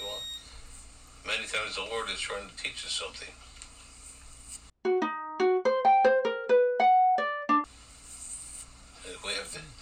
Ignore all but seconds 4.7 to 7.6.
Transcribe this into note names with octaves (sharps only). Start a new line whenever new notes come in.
F#4
D#4
F#4
C5
G5
C5
A#4
B4
F#5
D5
D4